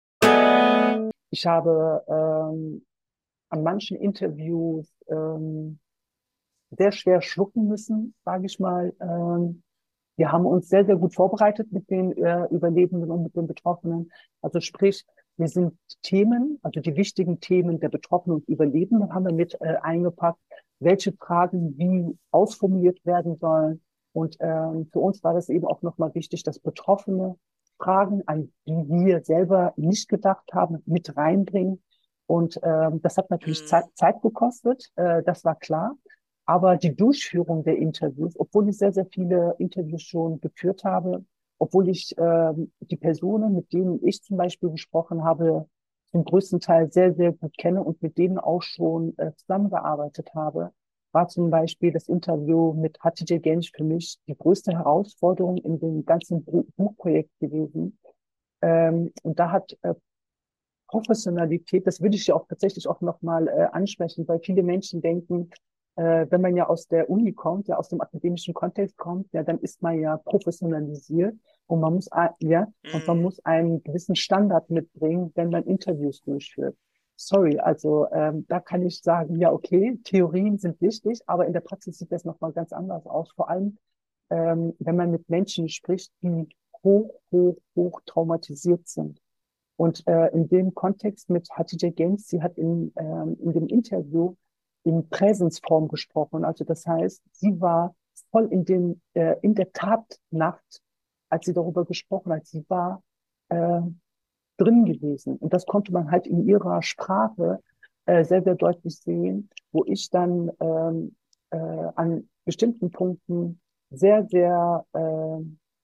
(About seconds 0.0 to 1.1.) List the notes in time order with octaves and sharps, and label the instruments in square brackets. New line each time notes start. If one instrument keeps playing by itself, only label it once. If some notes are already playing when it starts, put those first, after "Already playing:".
[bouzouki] F#3 G#3 D5 [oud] A3 [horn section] B3 [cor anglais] D#5